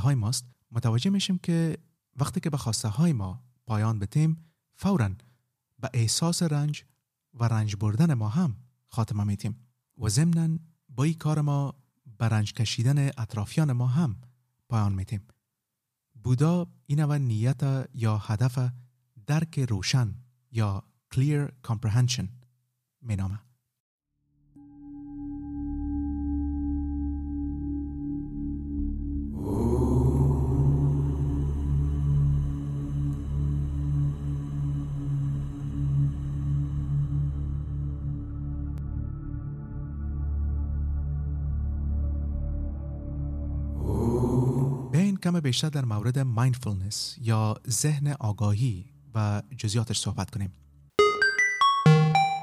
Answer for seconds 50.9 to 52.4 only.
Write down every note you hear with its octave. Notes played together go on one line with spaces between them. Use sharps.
G#4
G6
B6
C#6
D#3
G5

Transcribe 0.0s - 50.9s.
های ماست متوجه میشیم که وقتی که به خواسته های ما پایان بتیم فورا به احساس رنج و رنج بردن ما هم خاتمه میتیم و ضمنا با این کار ما به رنج کشیدن اطرافیان ما هم پایان میتیم بودا این و نیت یا هدف درک روشن یا clear comprehension مینامه بیشتر در مورد mindfulness یا ذهن آگاهی و جزیاتش صحبت کنیم.